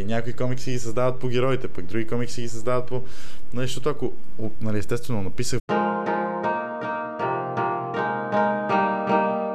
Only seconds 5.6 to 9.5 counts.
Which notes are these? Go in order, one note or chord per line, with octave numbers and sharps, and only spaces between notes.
F3 G#3 D#4 A#4
F3 G#3 D#4 A#4
A#3 D#4 A#4
A#3 D#4 A#4
C3 F3 A#3
C3 F3 A#3
G#3 D#4 A#4
G#3 D#4 A#4
G3 A#3 D#4
G3 A#3 D#4